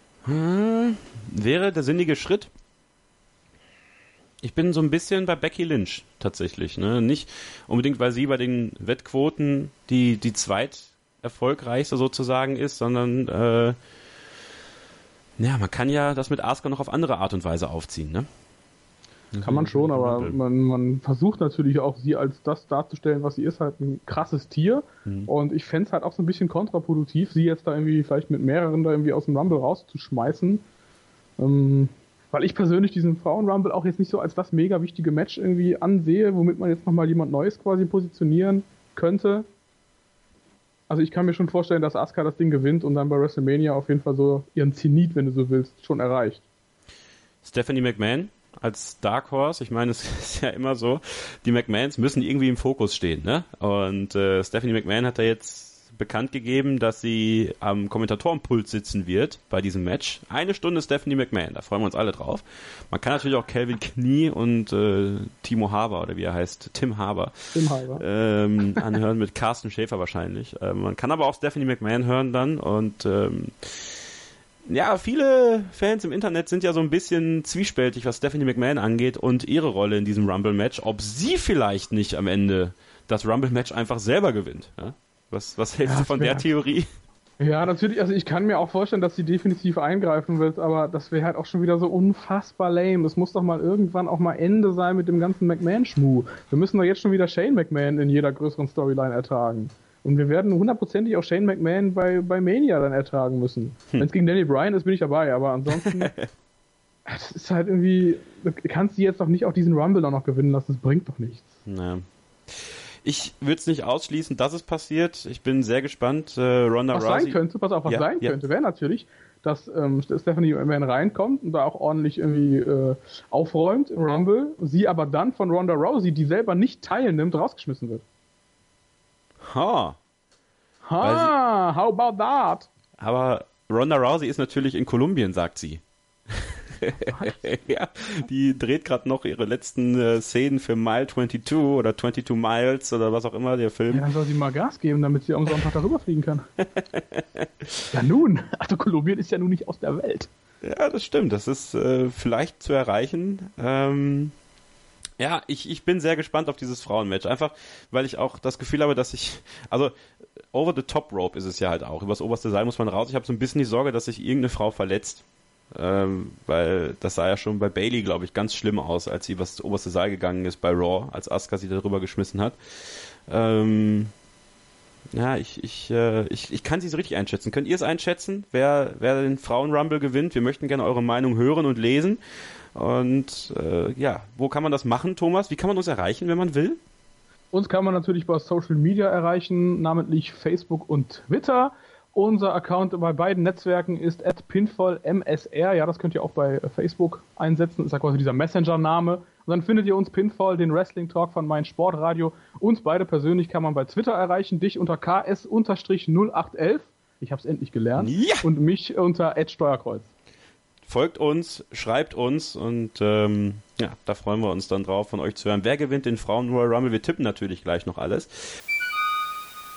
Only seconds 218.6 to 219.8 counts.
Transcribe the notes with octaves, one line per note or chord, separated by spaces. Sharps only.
D7
F#6
D#6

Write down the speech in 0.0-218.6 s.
Hm, wäre der sinnige Schritt, ich bin so ein bisschen bei Becky Lynch tatsächlich. Ne? Nicht unbedingt, weil sie bei den Wettquoten die, die zweit erfolgreichste sozusagen ist, sondern äh, ja, man kann ja das mit Asuka noch auf andere Art und Weise aufziehen, ne? Kann man schon, aber man, man versucht natürlich auch, sie als das darzustellen, was sie ist, halt ein krasses Tier. Mhm. Und ich fände es halt auch so ein bisschen kontraproduktiv, sie jetzt da irgendwie vielleicht mit mehreren da irgendwie aus dem Rumble rauszuschmeißen. Ähm, weil ich persönlich diesen Frauen-Rumble auch jetzt nicht so als das mega wichtige Match irgendwie ansehe, womit man jetzt nochmal jemand Neues quasi positionieren könnte. Also ich kann mir schon vorstellen, dass Asuka das Ding gewinnt und dann bei WrestleMania auf jeden Fall so ihren Zenit, wenn du so willst, schon erreicht. Stephanie McMahon als Dark Horse, ich meine, es ist ja immer so, die McMahons müssen irgendwie im Fokus stehen, ne? Und äh, Stephanie McMahon hat da jetzt bekannt gegeben, dass sie am Kommentatorenpult sitzen wird bei diesem Match. Eine Stunde Stephanie McMahon, da freuen wir uns alle drauf. Man kann natürlich auch Calvin Knie und äh, Timo Haber oder wie er heißt, Tim Haber, Tim Haber. Ähm, anhören mit Carsten Schäfer wahrscheinlich. Ähm, man kann aber auch Stephanie McMahon hören dann und ähm, ja, viele Fans im Internet sind ja so ein bisschen zwiespältig, was Stephanie McMahon angeht und ihre Rolle in diesem Rumble-Match, ob sie vielleicht nicht am Ende das Rumble-Match einfach selber gewinnt. Ja? Was, was hältst ja, du von der Theorie? Ja, natürlich, also ich kann mir auch vorstellen, dass sie definitiv eingreifen wird, aber das wäre halt auch schon wieder so unfassbar lame. Es muss doch mal irgendwann auch mal Ende sein mit dem ganzen McMahon-Schmuh. Wir müssen doch jetzt schon wieder Shane McMahon in jeder größeren Storyline ertragen. Und wir werden hundertprozentig auch Shane McMahon bei, bei Mania dann ertragen müssen. Hm. Wenn es gegen Danny Bryan ist, bin ich dabei, aber ansonsten. das ist halt irgendwie. Du kannst die jetzt doch nicht auch diesen Rumble auch noch gewinnen lassen, das bringt doch nichts. Naja. Ich würde es nicht ausschließen, dass es passiert. Ich bin sehr gespannt. Äh, Ronda was Rousey. sein könnte, pass auf, was ja, sein ja. könnte, wäre natürlich, dass ähm, Stephanie McMahon reinkommt und da auch ordentlich irgendwie äh, aufräumt im Rumble, sie aber dann von Ronda Rousey, die selber nicht teilnimmt, rausgeschmissen wird. Ha. Ha, how about that? Aber Ronda Rousey ist natürlich in Kolumbien, sagt sie. ja, die dreht gerade noch ihre letzten äh, Szenen für Mile 22 oder 22 Miles oder was auch immer, der Film. Ja, dann soll sie mal Gas geben, damit sie am Sonntag darüber fliegen kann. ja nun, also Kolumbien ist ja nun nicht aus der Welt. Ja, das stimmt. Das ist äh, vielleicht zu erreichen. Ähm, ja, ich, ich bin sehr gespannt auf dieses Frauenmatch. Einfach, weil ich auch das Gefühl habe, dass ich, also over the top rope ist es ja halt auch. Übers oberste Seil muss man raus. Ich habe so ein bisschen die Sorge, dass sich irgendeine Frau verletzt. Ähm, weil das sah ja schon bei Bailey, glaube ich, ganz schlimm aus, als sie das oberste Seil gegangen ist bei Raw, als Asuka sie darüber geschmissen hat. Ähm, ja, ich, ich, äh, ich, ich kann sie so richtig einschätzen. Könnt ihr es einschätzen, wer, wer den Frauen-Rumble gewinnt? Wir möchten gerne eure Meinung hören und lesen. Und äh, ja, wo kann man das machen, Thomas? Wie kann man uns erreichen, wenn man will? Uns kann man natürlich bei Social Media erreichen, namentlich Facebook und Twitter. Unser Account bei beiden Netzwerken ist at pinfallmsr. Ja, das könnt ihr auch bei Facebook einsetzen. Ist ja quasi dieser Messenger-Name. Und dann findet ihr uns Pinfall, den Wrestling Talk von mein Sportradio. Uns beide persönlich kann man bei Twitter erreichen. Dich unter ks-0811. Ich habe es endlich gelernt. Ja. Und mich unter Steuerkreuz. Folgt uns, schreibt uns und ähm, ja, da freuen wir uns dann drauf, von euch zu hören. Wer gewinnt den Frauen Royal Rumble? Wir tippen natürlich gleich noch alles.